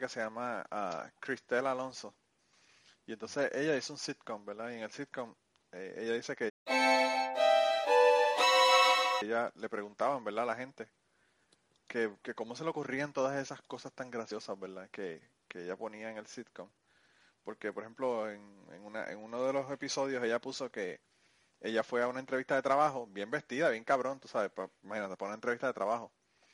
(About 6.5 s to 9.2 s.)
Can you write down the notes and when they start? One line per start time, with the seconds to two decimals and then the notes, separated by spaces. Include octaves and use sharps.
6.70 C4 E5 G5 A5 C#7
7.36 D#5 E5 G5
7.87 B4 D5 G#5 A5
8.38 C5 F#5 B5 C#6 E6 A#6